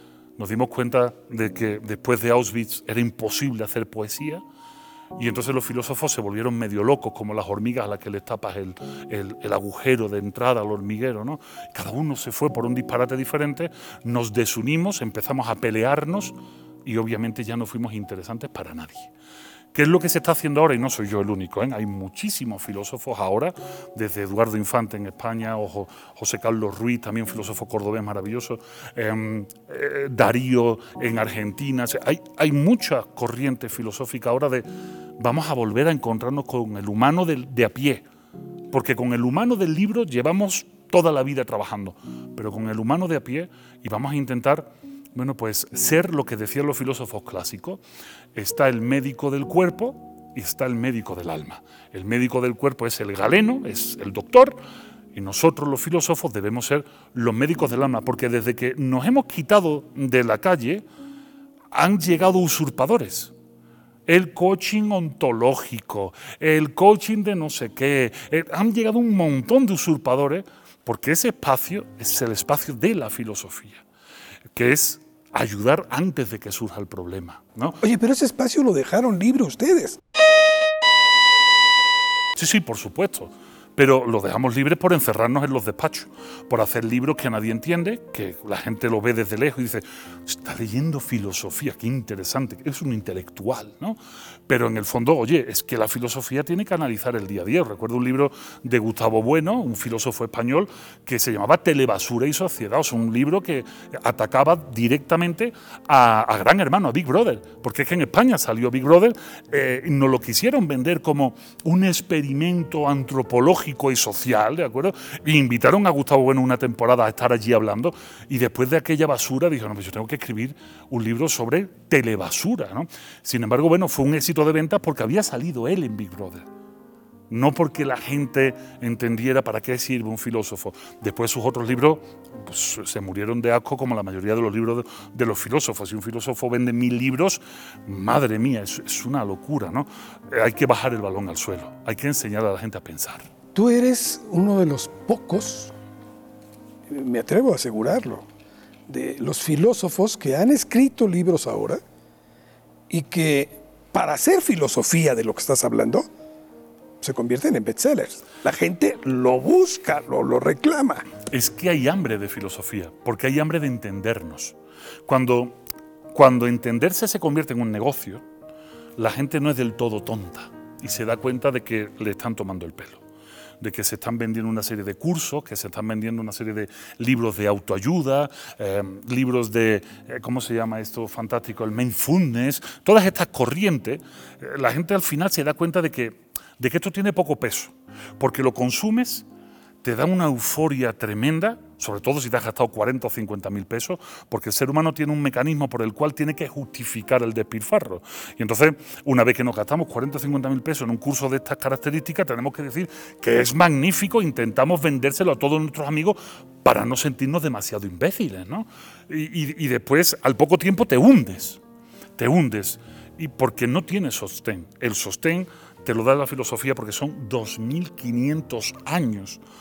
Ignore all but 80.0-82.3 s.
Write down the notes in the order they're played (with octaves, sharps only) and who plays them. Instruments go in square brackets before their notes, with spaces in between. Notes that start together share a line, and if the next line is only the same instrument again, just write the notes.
[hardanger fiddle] D#5
B5